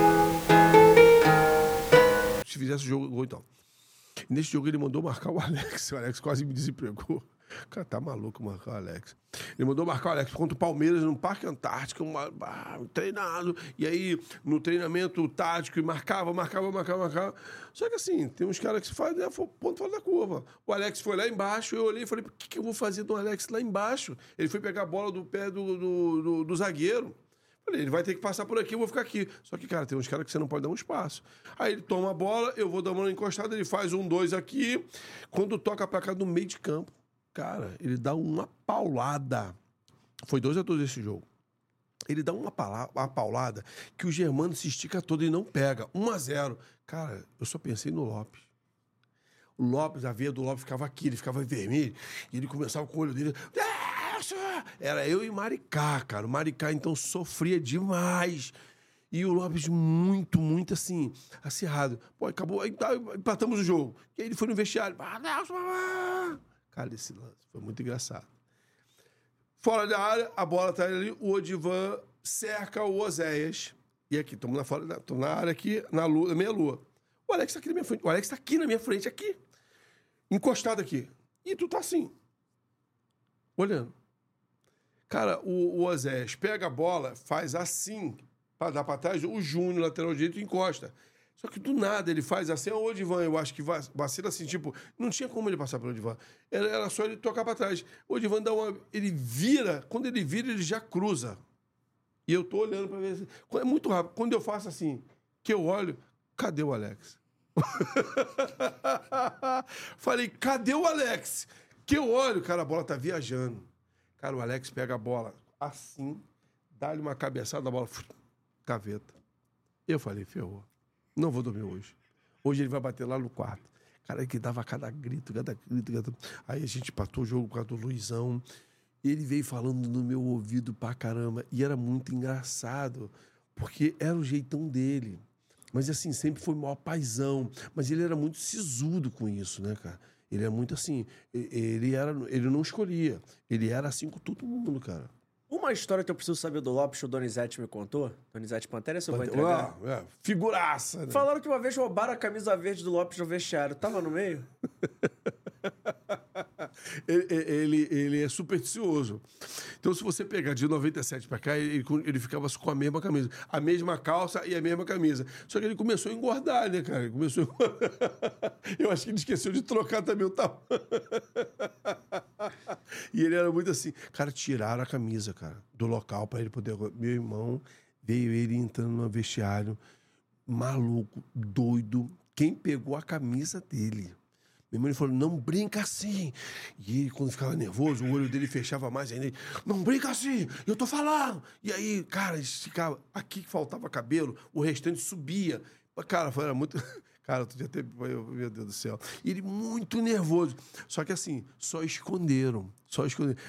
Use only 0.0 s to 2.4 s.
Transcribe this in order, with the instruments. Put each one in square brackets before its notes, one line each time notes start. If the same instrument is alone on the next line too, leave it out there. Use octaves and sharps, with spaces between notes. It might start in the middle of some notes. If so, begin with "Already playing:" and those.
Already playing: [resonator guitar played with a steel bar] G#2 E3 G#4
G#2 E3 G#4
A4
A#4
G#2 D#3
G#2 D#3 B4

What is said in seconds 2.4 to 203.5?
Se fizesse o jogo, gol então. nesse jogo ele mandou marcar o Alex, o Alex quase me desempregou. Cara, tá maluco o Alex. Ele mandou marcar o Alex contra o Palmeiras no Parque Antártico, uma, treinado. E aí, no treinamento tático, e marcava, marcava, marcava, marcava. Só que assim, tem uns caras que se fazem né, ponto fora da curva. O Alex foi lá embaixo, eu olhei e falei, o que, que eu vou fazer do Alex lá embaixo? Ele foi pegar a bola do pé do, do, do, do zagueiro. Falei, ele vai ter que passar por aqui, eu vou ficar aqui. Só que, cara, tem uns caras que você não pode dar um espaço. Aí ele toma a bola, eu vou dar uma encostada, ele faz um, dois aqui. Quando toca pra cá no meio de campo, Cara, ele dá uma paulada. Foi dois a dois esse jogo. Ele dá uma, uma paulada que o Germano se estica todo e não pega. 1 a 0 Cara, eu só pensei no Lopes. O Lopes, a veia do Lopes ficava aqui, ele ficava vermelho. E ele começava com o olho dele. Era eu e Maricá, cara. O Maricá então sofria demais. E o Lopes muito, muito assim, acirrado. Pô, acabou, empatamos o jogo. E aí ele foi no vestiário. Ah, Nelson, Cara, esse lance foi muito engraçado. Fora da área, a bola tá ali, o Odivan cerca o Oséias. E aqui, estamos na, fora tamo na área aqui, na, lua, na meia lua. O Alex tá aqui na minha frente. O Alex tá aqui na minha frente, aqui. Encostado aqui. E tu tá assim. Olhando. Cara, o, o Oséias pega a bola, faz assim, pra dar pra trás, o Júnior, lateral direito, encosta. Só que do nada ele faz assim, o Odivan, eu acho que va- vacila assim, tipo, não tinha como ele passar pelo Odivan. Era, era só ele tocar pra trás. O Odivan dá uma. Ele vira, quando ele vira, ele já cruza. E eu tô olhando pra ver. se- É muito rápido. Quando eu faço assim, que eu olho, cadê o Alex? Falei, cadê o Alex? Que eu olho, cara, a bola tá viajando. Cara, o Alex pega a bola assim, dá-lhe uma cabeçada, a bola, fui, gaveta. Eu falei, ferrou. Não vou dormir hoje. Hoje ele vai bater lá no quarto. Cara, que dava cada grito, cada grito, cada... Aí a gente patou o jogo por causa do Luizão. Ele veio falando no meu ouvido pra caramba. E era muito engraçado, porque era o jeitão dele. Mas assim, sempre foi maior paizão. Mas ele era muito sisudo com isso, né, cara? Ele é muito assim. Ele, era, ele não escolhia. Ele era assim com todo mundo, cara. Uma história que eu preciso saber do Lopes, que o Donizete me contou. Donizete Pantera, se eu vou entregar. Ah, é, figuraça, né? Falaram que uma vez roubaram a camisa verde do Lopes no vestiário. Tava no meio? Ele, ele, ele é supersticioso. Então, se você pegar de 97 pra cá, ele, ele ficava com a mesma camisa. A mesma calça e a mesma camisa. Só que ele começou a engordar, né, cara? Ele começou a. Eu acho que ele esqueceu de trocar também o tamanho. E ele era muito assim. Cara, tiraram a camisa, cara, do local pra ele poder. Meu irmão veio ele entrando no vestiário, maluco, doido. Quem pegou a camisa dele? Meu irmão falou, não brinca assim. E ele, quando ficava nervoso, o olho dele fechava mais ainda. Não brinca assim, eu tô falando. E aí, cara, esticava. Aqui que faltava cabelo, o restante subia. Cara, foi- era muito. Cara, tu já teve. Meu Deus do céu. E ele muito nervoso. Só que assim, só esconderam. Só esconderam.